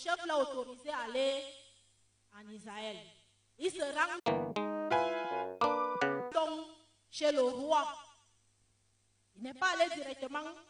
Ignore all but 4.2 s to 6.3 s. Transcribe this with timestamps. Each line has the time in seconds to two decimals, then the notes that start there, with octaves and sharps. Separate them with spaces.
4.26 G1 E3 A#3 B3
4.56 G#3 D#4
4.90 E4 F4 B4 G#5
5.31 F#2
5.61 A#3 D4 B4 D6
6.01 C#3 B3 F#5